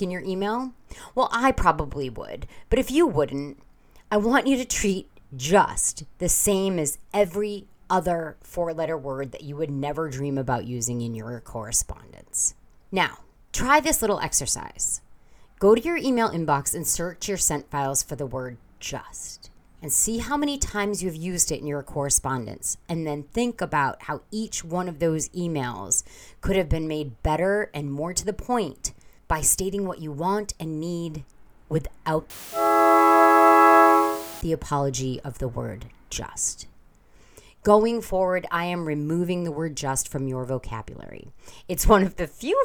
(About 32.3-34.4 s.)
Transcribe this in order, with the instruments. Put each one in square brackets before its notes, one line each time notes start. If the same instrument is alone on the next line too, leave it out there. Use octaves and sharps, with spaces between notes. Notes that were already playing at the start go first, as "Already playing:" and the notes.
[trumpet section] E4 G#4 C#5 E5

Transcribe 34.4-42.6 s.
the apology of the word just. Going forward, I am removing the word just from your vocabulary. It's one of the few